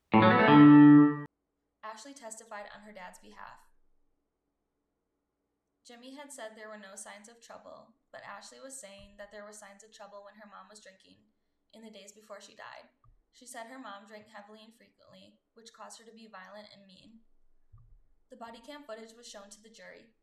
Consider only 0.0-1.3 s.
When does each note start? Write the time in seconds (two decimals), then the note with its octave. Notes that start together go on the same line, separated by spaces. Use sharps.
0.14 A2
0.22 F#3
0.31 B3
0.39 A3
0.48 D3